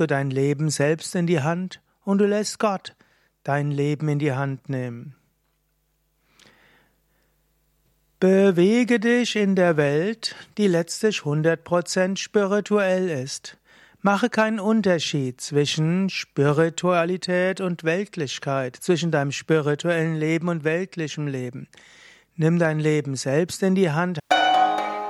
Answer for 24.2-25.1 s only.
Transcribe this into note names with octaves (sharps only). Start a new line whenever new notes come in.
D#3 F#5
G#3
G#3